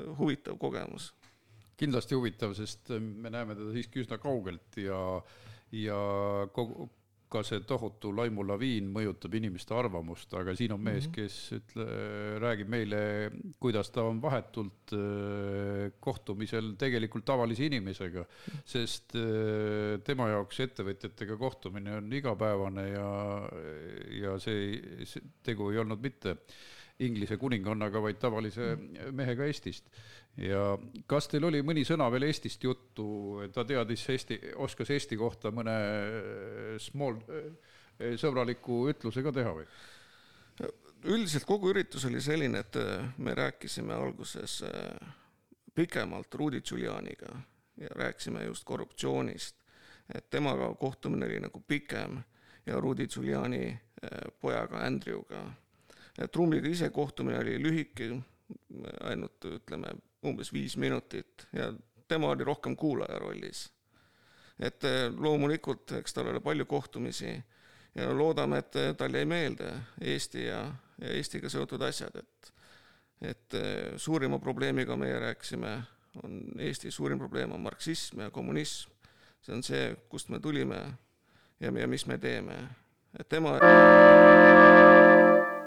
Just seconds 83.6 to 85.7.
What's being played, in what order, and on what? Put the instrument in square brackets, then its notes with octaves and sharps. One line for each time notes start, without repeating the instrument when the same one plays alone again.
[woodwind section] F3 A3 D#4 E4 D5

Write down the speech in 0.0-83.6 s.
huvitav kogemus kindlasti huvitav, sest me näeme teda siiski üsna kaugelt ja, ja kogu, ka see tohutu laimulaviin mõjutab inimeste arvamust, aga siin on mees, mhm. kes ütle, räägib meile, kuidas ta on vahetult äh, kohtumisel tegelikult tavalise inimesega, sest äh, tema jaoks ettevõtjatega kohtumine on igapäevane ja, ja see, see tegu ei olnud mitte Inglise kuningannaga, vaid tavalise mehega Eestist. ja kas teil oli mõni sõna veel Eestist juttu, ta teadis Eesti, oskas Eesti kohta mõne small, äh, sõbraliku ütluse ka teha või? üldiselt kogu üritus oli selline, et äh, me rääkisime alguses pikemalt Rudi Giulianiga ja rääkisime just korruptsioonist, et temaga kohtumine oli nagu pikem ja Rudi Giuliani pojaga Andrewga trummiga ise kohtumine oli lühike, ainult ütleme umbes viis minutit ja tema oli rohkem kuulaja rollis. et eh, loomulikult, eks tal oli palju kohtumisi ja loodame, et talle jäi meelde Eesti ja, ja Eestiga seotud asjad, et et eh, suurima probleemiga meie rääkisime, on Eesti suurim probleem on marksism ja kommunism. see on see, kust me tulime ja, ja mis me teeme tema